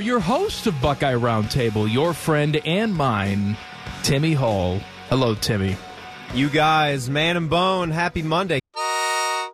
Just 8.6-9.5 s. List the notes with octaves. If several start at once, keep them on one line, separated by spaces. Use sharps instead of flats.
F#4 A#4 D#5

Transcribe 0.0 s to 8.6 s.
Your host of Buckeye Roundtable, your friend and mine, Timmy Hall. Hello, Timmy. You guys, man and bone, happy Monday.